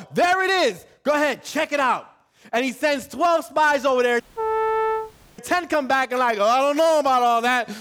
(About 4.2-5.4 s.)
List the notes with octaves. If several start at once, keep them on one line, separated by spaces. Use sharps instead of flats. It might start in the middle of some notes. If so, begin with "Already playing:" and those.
A4